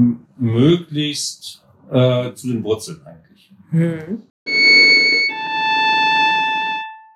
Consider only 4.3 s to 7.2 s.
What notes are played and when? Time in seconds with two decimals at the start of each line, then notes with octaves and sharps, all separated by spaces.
4.51 C#7
5.35 A5